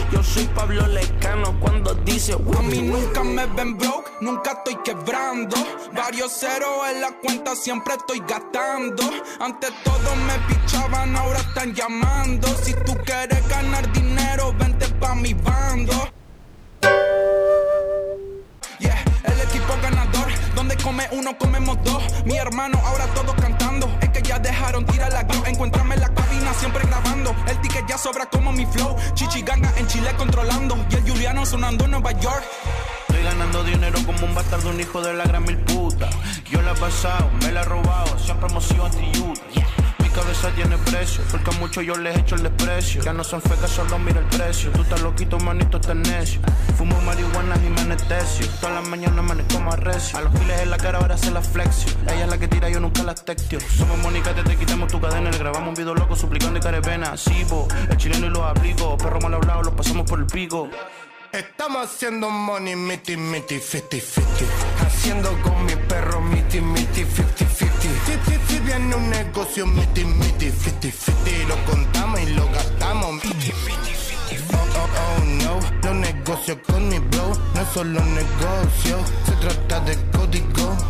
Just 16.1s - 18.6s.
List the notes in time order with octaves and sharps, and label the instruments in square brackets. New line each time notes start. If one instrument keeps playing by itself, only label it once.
[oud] G4 B4 C#5 [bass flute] D5